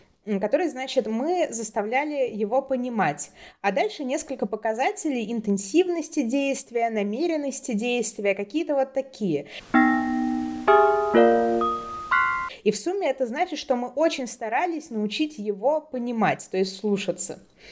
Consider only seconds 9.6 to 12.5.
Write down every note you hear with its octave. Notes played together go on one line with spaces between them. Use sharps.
B3 D#4 G5 E6 A#6
G4 G#4 E5 G#5 D#6 F6
A#3 F4 A#4 D5 F5
D#6
C6 C#6 F6 F#6 B6 C7